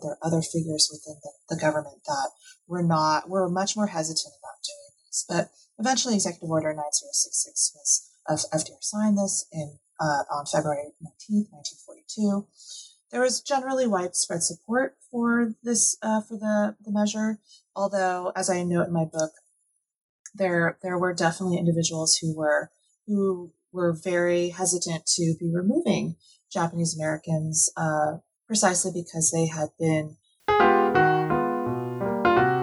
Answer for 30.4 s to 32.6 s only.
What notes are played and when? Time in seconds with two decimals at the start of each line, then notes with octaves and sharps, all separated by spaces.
30.48 G#4
30.60 G#3 B3 F4 G4
30.94 D#3 F#4
31.30 G#3 B3 F4
31.66 B2
32.01 G3 A#3
32.25 F4
32.37 C3 F#4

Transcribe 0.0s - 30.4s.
There are other figures within the, the government that were not were much more hesitant about doing this, but eventually, Executive Order 9066 was of FDR signed this in uh, on February 19th, 1942. There was generally widespread support for this uh, for the, the measure, although, as I note in my book, there there were definitely individuals who were who were very hesitant to be removing Japanese Americans uh, precisely because they had been